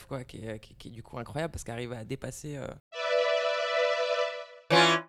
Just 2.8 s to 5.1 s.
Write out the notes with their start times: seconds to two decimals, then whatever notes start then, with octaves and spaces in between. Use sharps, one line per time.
2.91 B4 D5 E5
4.70 E3 C#4 F4